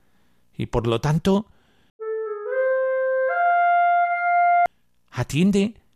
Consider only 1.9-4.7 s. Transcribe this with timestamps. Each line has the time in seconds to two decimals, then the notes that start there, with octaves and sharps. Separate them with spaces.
2.01 A4
2.26 G#4
2.46 B4
2.52 C5
3.30 F5
4.06 F5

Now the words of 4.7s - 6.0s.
atiende